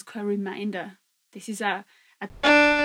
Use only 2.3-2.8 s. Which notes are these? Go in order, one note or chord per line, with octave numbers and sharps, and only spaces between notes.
D4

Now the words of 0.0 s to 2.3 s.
kein Reminder. Das ist auch eine